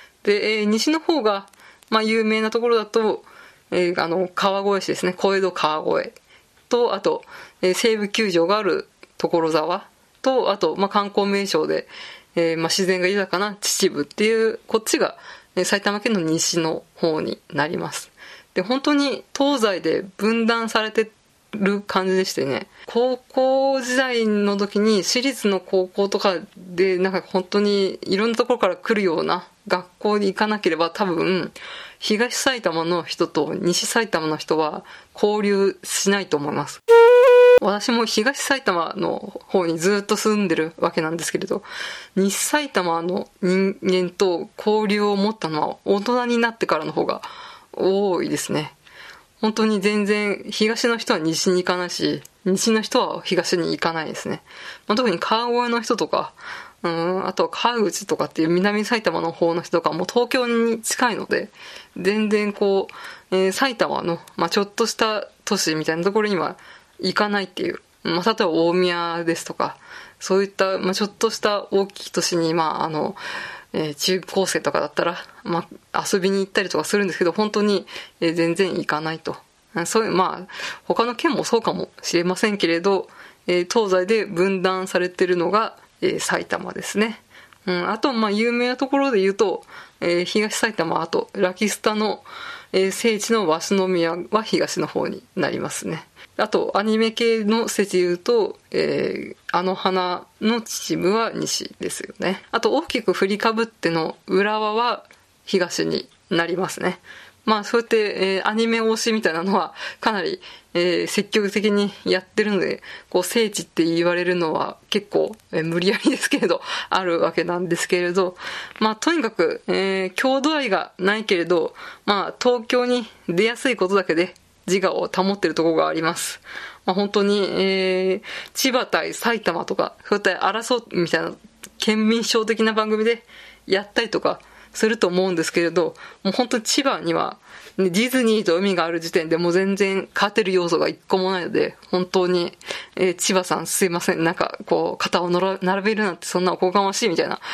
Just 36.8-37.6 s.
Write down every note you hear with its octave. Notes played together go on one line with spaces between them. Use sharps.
A#4
B4
C#5
B4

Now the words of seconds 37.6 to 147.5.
私も東埼玉の方にずっと住んでるわけなんですけれど、西埼玉の人間と交流を持ったのは大人になってからの方が多いですね。本当に全然東の人は西に行かないし、西の人は東に行かないですね。まあ、特に川越の人とか、うん、あとは川口とかっていう南埼玉の方の人とかも東京に近いので、全然こう、えー埼玉の、まあ、ちょっとした都市みたいなところには行かないっていう。まあ、例えば大宮ですとか、そういった、まあ、ちょっとした大きい都市に、まあ、あの、えー中高生とかだったら、まあ、遊びに行ったりとかするんですけど、本当に、えー全然行かないと。そういう、まあ、他の県もそうかもしれませんけれど、えー東西で分断されてるのが、えー埼玉ですね。うん、あと、まあ、有名なところで言うと、えー東埼玉、あと、ラキスタの、えー、聖地の鷲宮は東の方になりますね。あと、アニメ系の説言うと、えー、あの花の秩父は西ですよね。あと、大きく振りかぶっての浦和は東になりますね。まあ、そうやって、えー、アニメ推しみたいなのは、かなり、えー、積極的にやってるので、こう、聖地って言われるのは結構、えー、無理やりですけれど、あるわけなんですけれど、まあ、とにかく、えー、郷土愛がないけれど、まあ、東京に出やすいことだけで、自我を保ってるところがあります。まあ、本当に、えー、千葉対埼玉とか、そうやって争うみたいな、県民賞的な番組でやったりとか、すると思うんですけれど、もう本当に千葉には、ねディズニーと海がある時点でもう全然勝てる要素が一個もないので、本当に、えー、千葉さんすいません。なんか、こう、肩を並べるなんてそんなおこがましいみたいな、